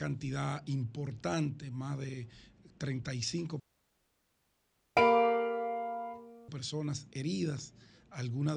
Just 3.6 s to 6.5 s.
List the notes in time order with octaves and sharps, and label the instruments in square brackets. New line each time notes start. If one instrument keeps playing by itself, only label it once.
[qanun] A#3 G4 A4 [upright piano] F5 B5 D7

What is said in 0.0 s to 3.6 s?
cantidad importante, más de 35